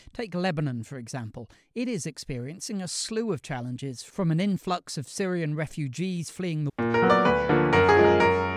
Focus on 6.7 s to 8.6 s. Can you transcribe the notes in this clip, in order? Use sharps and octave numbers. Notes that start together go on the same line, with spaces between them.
A#2
A#4
F#3 B3
D5
D2 B4
D3 F3 A#3
F#2 A#4
G#4
F3 G#3
A#4
F#2 A#4